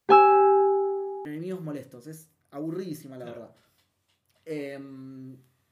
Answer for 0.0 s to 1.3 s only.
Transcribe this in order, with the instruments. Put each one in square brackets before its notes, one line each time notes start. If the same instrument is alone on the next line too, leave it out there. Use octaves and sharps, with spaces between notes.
[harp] G4 G#5 E6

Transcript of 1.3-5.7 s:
enemigos molestos. Es aburridísima, la Claro. verdad. Em,